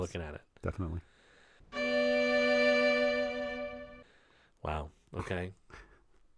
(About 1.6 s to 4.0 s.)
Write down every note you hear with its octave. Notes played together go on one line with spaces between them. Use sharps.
B3 D5